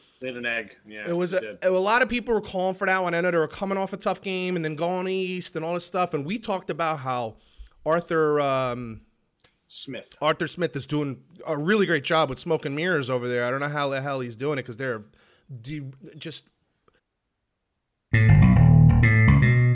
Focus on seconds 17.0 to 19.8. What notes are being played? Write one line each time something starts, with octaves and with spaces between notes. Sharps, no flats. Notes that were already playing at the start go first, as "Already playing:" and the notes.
A2
G1
B1
D#1
D#1
A2
C#2
B2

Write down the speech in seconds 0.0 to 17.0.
They had an egg. Yeah. It was a, a lot of people were calling for that one. I know they were coming off a tough game and then going east and all this stuff. And we talked about how Arthur um, Smith. Arthur Smith is doing a really great job with smoke and mirrors over there. I don't know how the hell he's doing it because they're de- just